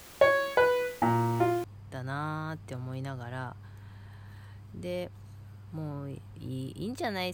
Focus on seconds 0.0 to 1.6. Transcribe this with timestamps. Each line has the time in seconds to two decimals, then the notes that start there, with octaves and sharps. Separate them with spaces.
0.21 C#5
0.57 B4
1.02 A#2
1.40 F4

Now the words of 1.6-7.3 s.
だなーって思いながらでもういいいいんじゃない？